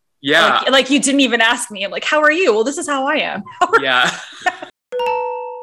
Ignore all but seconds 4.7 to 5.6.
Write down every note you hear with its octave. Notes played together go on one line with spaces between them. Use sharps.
B4
A#5
A5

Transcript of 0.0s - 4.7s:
Yeah, Like, like you didn't even ask me. I'm like, how are you? Well, this is how I am. yeah.